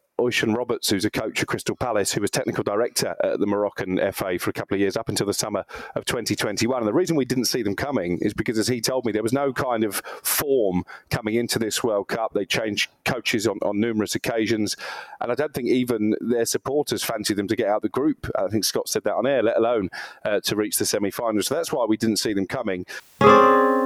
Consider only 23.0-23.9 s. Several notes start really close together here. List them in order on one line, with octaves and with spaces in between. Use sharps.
C#4 G#4 C4 D5